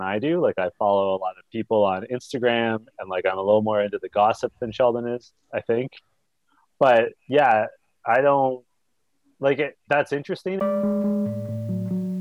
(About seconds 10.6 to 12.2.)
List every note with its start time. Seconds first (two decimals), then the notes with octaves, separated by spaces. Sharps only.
10.61 G#3 D5
10.83 G#3
11.04 G#3
11.26 A2
11.48 A2
11.69 F#3
11.90 F#3